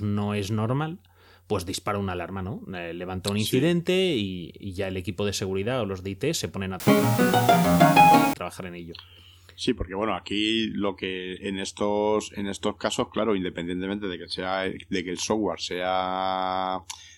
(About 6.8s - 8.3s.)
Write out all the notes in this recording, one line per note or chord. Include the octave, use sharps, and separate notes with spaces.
G#3 C#4
A#2
F#3 B3
A#2 F#5
F3 A#3 F5
F2
D#3 F#3 C#4 F5
F2 G#5
D#3 A#3 C#4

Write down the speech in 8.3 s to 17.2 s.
trabajar en ello. Sí, porque bueno, aquí lo que en estos en estos casos, claro, independientemente de que sea de que el software sea